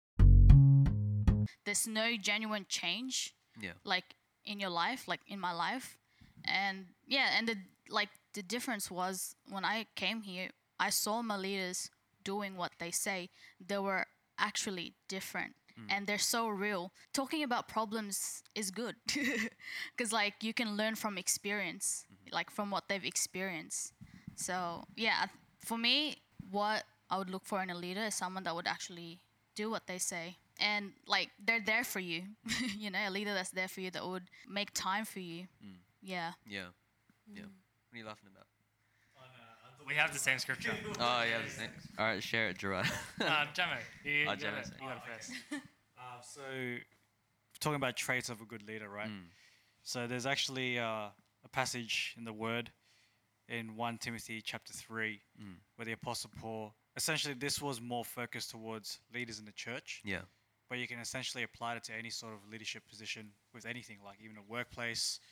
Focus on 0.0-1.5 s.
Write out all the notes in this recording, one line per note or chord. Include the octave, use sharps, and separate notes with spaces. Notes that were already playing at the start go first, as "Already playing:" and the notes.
F#1
C#3
G#2
G#2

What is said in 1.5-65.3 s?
there's no genuine change Yeah. like in your life, like in my life. And yeah, and the like the difference was when I came here, I saw my leaders doing what they say. They were actually different. Mm. And they're so real. Talking about problems is good because, like, you can learn from experience, mm-hmm. like from what they've experienced. So, yeah, for me, what I would look for in a leader is someone that would actually do what they say and like they're there for you. you know, a leader that's there for you that would make time for you. Mm. Yeah. Yeah. Yeah. Mm. What are you laughing about? Uh, we have the same scripture. Oh, yeah. the same- All right, share it, Gerard. uh, Jamo, you, oh, you, Oh, got you got it first. Uh, so, talking about traits of a good leader, right? So, there's actually uh, a passage in the Word in 1 Timothy chapter 3 where the Apostle Paul, essentially, this was more focused towards leaders in the church, yeah. but you can essentially apply it to any sort of leadership position with anything, like even a workplace,